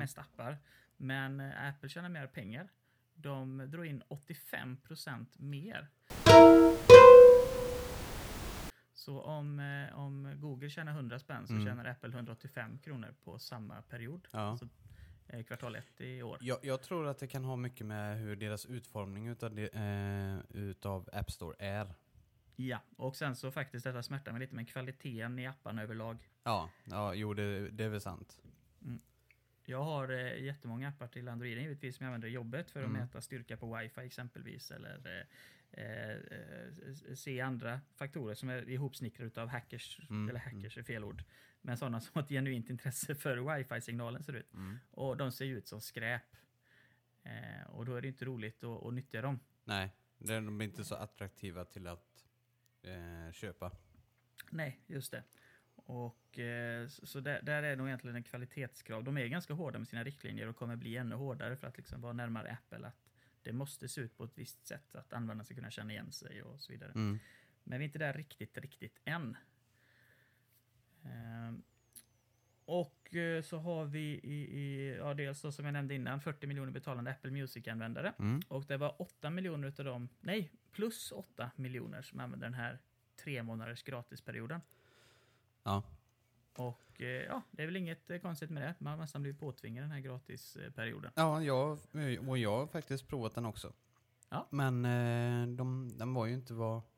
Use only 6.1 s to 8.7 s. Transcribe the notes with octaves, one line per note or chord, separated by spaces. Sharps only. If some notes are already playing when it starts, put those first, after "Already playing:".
E4 A#4
B4 C5